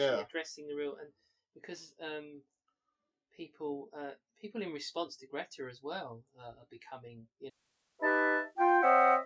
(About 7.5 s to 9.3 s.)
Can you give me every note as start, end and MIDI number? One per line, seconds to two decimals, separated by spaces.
8.02 8.40 63
8.02 8.40 67
8.02 8.40 71
8.02 8.40 76
8.02 8.40 81
8.02 8.40 83
8.58 8.79 65
8.58 8.79 79
8.83 9.15 60
8.83 9.15 72
8.83 9.15 73
8.83 9.15 75
8.83 9.15 76
8.83 9.15 78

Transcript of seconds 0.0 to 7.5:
Yeah. addressing the real and because um, people uh, people in response to Greta as well uh, are becoming you